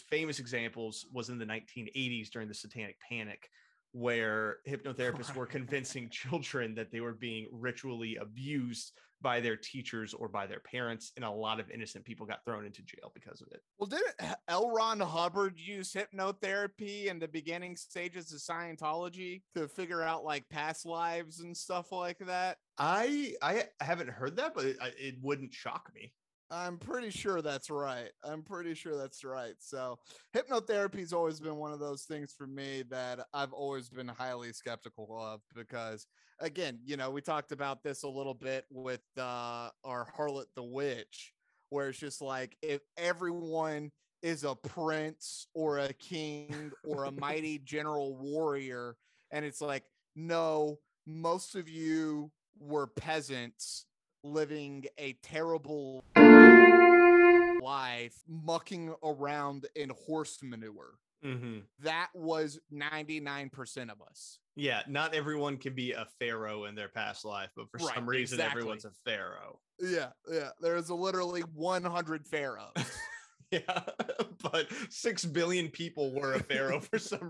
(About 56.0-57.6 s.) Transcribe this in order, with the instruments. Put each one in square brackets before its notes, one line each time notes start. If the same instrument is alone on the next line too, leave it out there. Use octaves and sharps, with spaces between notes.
[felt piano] A3 A#3 D4 [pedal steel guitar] F4
[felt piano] F#4